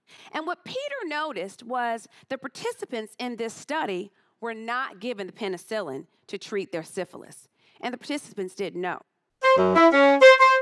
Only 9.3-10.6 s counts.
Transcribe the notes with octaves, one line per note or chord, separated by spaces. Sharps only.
C5
F#2
E4
C#4
C5
C5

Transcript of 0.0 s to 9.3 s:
And what Peter noticed was the participants in this study were not given the penicillin to treat their syphilis, and the participants didn't know.